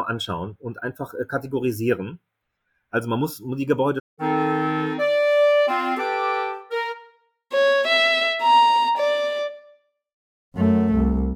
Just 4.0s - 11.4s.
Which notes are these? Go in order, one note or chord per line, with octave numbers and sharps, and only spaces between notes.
D#3 C4 D#4 A4
D5
C4 F4
G4 A4 B4 G5 A5 D6
A#4
C#5
E5
A#5
D5
F#2 A3
C2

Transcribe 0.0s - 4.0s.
anschauen und einfach äh, kategorisieren. Also man muss die Gebäude